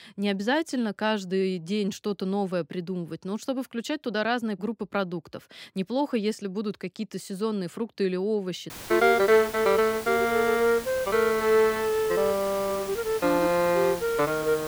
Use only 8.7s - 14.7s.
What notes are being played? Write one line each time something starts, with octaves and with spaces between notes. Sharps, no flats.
A3 F4
A#3 G4
G3 G4
A3 A4
A3 A4
G3
A3
A#3 G4
G4
A#4
A4
A4
A#4
C5
G3
A3 A#4
A4
F3
G3
G4
G4
A#4
A4
F3 D4
D#4
F4
G4
A#4
D3
D#3 A#4
A#4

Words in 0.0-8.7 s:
не обязательно каждый день что-то новое придумывать, но чтобы включать туда разные группы продуктов. Неплохо, если будут какие-то сезонные фрукты или овощи.